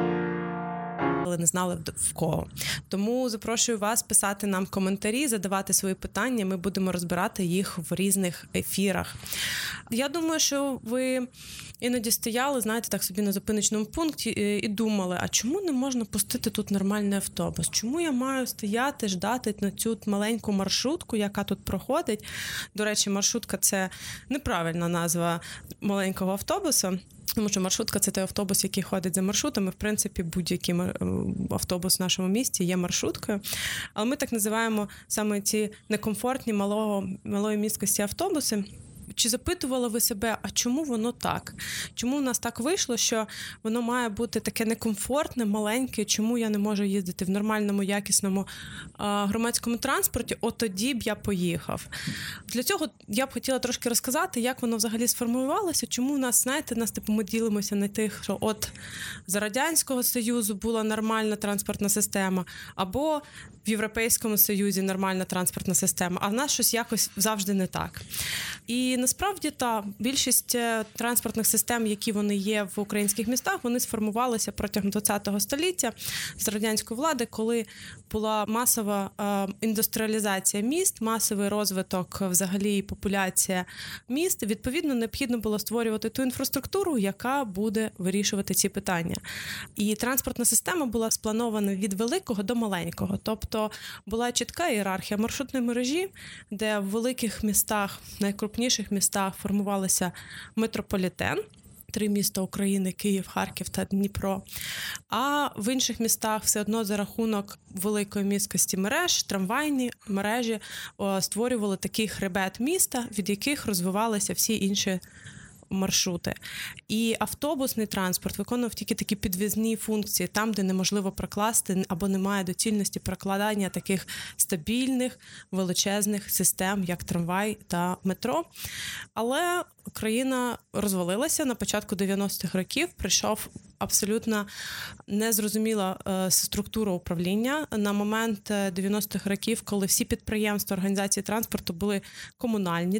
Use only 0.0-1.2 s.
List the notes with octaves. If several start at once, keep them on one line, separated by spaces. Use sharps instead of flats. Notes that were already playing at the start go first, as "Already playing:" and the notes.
Already playing: F2 D3 F3 A#3
E2 C#3 F3 C#4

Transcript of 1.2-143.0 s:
але не знали в кого. Тому запрошую вас писати нам коментарі, задавати свої питання. Ми будемо розбирати їх в різних ефірах. Я думаю, що ви іноді стояли, знаєте, так собі на зупиночному пункті і думали, а чому не можна пустити тут нормальний автобус? Чому я маю стояти, ждати на цю маленьку маршрутку, яка тут проходить? До речі, маршрутка це неправильна назва маленького автобуса. Тому що маршрутка це той автобус, який ходить за маршрутами. В принципі, будь-який автобус в нашому місті є маршруткою. Але ми так називаємо саме ці некомфортні малого малої місткості автобуси. Чи запитували ви себе, а чому воно так? Чому в нас так вийшло, що воно має бути таке некомфортне, маленьке? Чому я не можу їздити в нормальному, якісному а, громадському транспорті? От тоді б я поїхав. Для цього я б хотіла трошки розказати, як воно взагалі сформувалося, чому в нас, знаєте, нас типу ми ділимося на тих, що от за Радянського Союзу була нормальна транспортна система, або в Європейському Союзі нормальна транспортна система, а в нас щось якось завжди не так. І насправді та більшість е, транспортних систем, які вони є в українських містах, вони сформувалися протягом ХХ століття з радянської влади, коли була масова е, індустріалізація міст, масовий розвиток, взагалі популяція міст. Відповідно, необхідно було створювати ту інфраструктуру, яка буде вирішувати ці питання. І транспортна система була спланована від великого до маленького, тобто була чітка ієрархія маршрутної мережі, де в великих містах, найкрупніших містах формувалися метрополітен. Три міста України Київ, Харків та Дніпро. А в інших містах все одно за рахунок великої міськості мереж, трамвайні мережі створювали такий хребет міста, від яких розвивалися всі інші маршрути. І автобусний транспорт виконував тільки такі підвізні функції, там, де неможливо прокласти або немає доцільності прокладання таких стабільних величезних систем, як трамвай та метро. Але Україна розвалилася на початку 90-х років. Прийшов абсолютно незрозуміла е, структура управління на момент 90-х е, років, коли всі підприємства організації транспорту були комунальні,